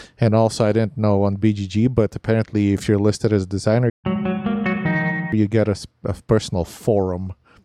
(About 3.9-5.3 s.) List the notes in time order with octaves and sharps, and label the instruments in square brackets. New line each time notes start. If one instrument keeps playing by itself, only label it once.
[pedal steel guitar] F#3 [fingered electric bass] G#3
[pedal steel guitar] F#3
[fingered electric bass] G#3 [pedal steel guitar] A#3
[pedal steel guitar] F#3 F#4
[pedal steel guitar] D#3 D#4 [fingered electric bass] F3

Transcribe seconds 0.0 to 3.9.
and also, I didn't know on BGG, but apparently, if you're listed as a designer,